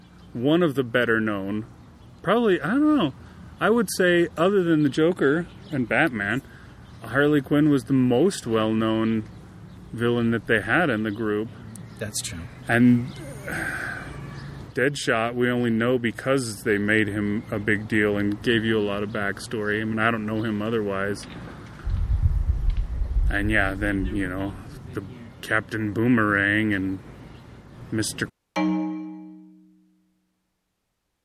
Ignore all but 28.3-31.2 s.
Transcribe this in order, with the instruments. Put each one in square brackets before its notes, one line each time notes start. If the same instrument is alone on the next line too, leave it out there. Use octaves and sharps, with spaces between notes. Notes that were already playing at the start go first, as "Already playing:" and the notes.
[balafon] F#3 D#4 C#5 G#5 A#5